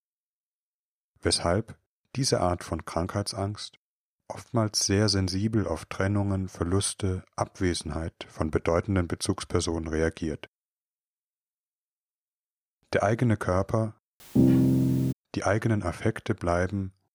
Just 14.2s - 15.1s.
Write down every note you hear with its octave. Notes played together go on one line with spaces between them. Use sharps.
F1 F2 C3 E3 G3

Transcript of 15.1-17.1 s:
die eigenen Affekte bleiben,